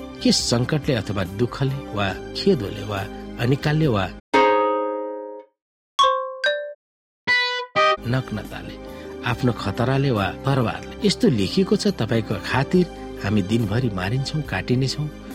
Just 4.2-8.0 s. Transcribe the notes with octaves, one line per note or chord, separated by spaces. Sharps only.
D#4 G#4 C5 C#5
C5 C6 C#6
D5 G6
B4
G4 D#5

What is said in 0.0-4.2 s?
के सङ्कटले अथवा दुःखले वा खेदोले वा अनिकालले वा